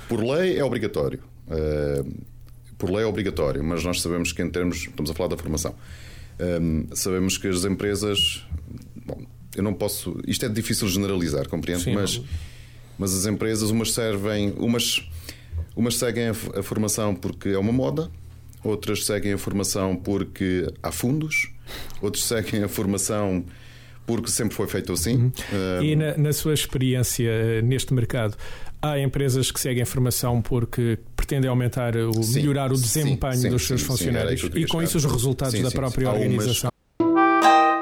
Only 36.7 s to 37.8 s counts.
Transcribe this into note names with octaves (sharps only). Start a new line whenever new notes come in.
E4
G4
A#4 C5 D#5 G5